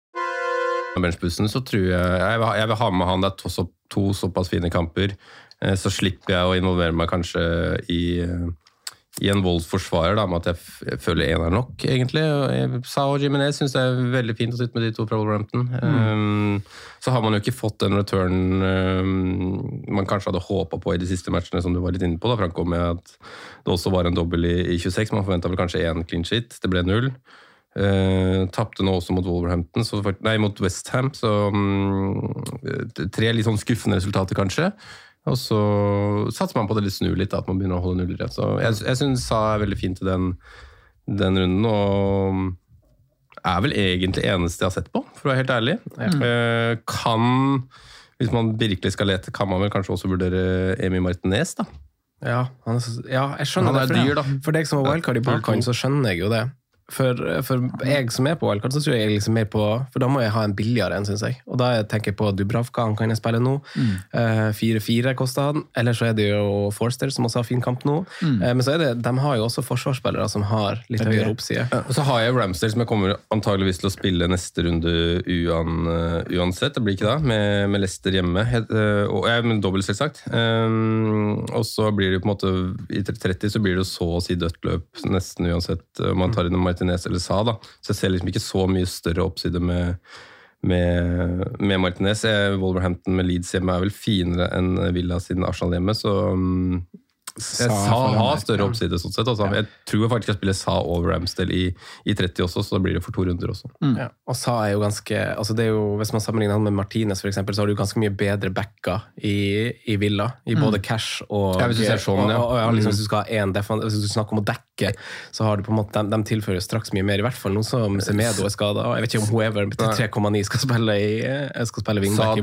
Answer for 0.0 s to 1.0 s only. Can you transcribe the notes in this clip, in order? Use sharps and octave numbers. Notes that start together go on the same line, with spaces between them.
F4 B4 C5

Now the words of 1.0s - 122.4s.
benchboosten så tror jeg jeg vil, ha- jeg vil ha med han. Det er to, så, to såpass fine kamper. Eh, Så slipper jeg å involvere meg kanskje i, eh, i en voldsforsvarer da, med at jeg, jeg føler én er nok, egentlig. Sao jeg- og Jimenez syns det er veldig fint å sitte med de to fra Wolverhampton. Um, så har man jo ikke fått den return um, man kanskje hadde håpa på i de siste matchene, som du var litt inne på, da, Franco, med at det også var en dobbel i, i 26. Man forventa vel kanskje én clean shit, Det ble null. Uh, Tapte nå også mot Wolverhampton, så, nei, mot Westham. Så um, tre litt sånn skuffende resultater, kanskje. Og så satser man på det litt snu litt, at man begynner å holde nullere. Så jeg, jeg syns Sa er veldig fint i den, den runden, og er vel egentlig eneste jeg har sett på, for å være helt ærlig. Mm. kan, hvis man virkelig skal lete, kan man vel kanskje også vurdere Emi Martinez, da. Ja, han er, ja, jeg skjønner Han er det. for- dyr, da. For deg som har wildcard i bakhånd, så skjønner jeg jo det. For, for jeg som er på wildcard, så tror jeg liksom mer på For da må jeg ha en billigere en, syns jeg. Og da tenker jeg på Dubravka, han kan jeg spille nå. Eh, 4-4 koster han. Eller så er det jo Forster, som også har fin kamp nå. Eh, men så er det, de har jo også forsvarsspillere som har litt okay. er høyere oppside. Ja. Og så har jeg Ramster, som jeg kommer antageligvis til å spille neste runde uan, eh, uansett. Det blir ikke da, med, med Lester hjemme. Eh, og, jeg men dobbelt, selvsagt. Um, og så blir det på en måte I 30 så blir det jo så å si dødt løp, nesten uansett om man tar inn en Martinez eller Sa. da. Så jeg ser liksom ikke så mye større oppside med med, med Martinez. Wolverhampton med Leeds hjemme er vel finere enn Villa siden Arsenal hjemme, så um, Sa har større Ja. oppside, sånn sett. Altså. Jeg tror faktisk jeg spiller Sa over Ramsdale i, i 30 også, så da blir det for to runder også. Ja. Og Sa er jo ganske altså det er jo, Hvis man sammenligner han med Martinez, for eksempel, så har du ganske mye bedre backer i, i Villa. I både cash og Ja, hvis du ser sånn, ja. og, og, ja, liksom, Mm. Hvis du skal ha en hvis du snakker om å dekke, så har du på en måte, de, de tilfører straks mye mer. I hvert fall nå som Semedo er skada. Jeg vet ikke om whoever til 3,9 skal spille i eh, skal spille Sa wingback.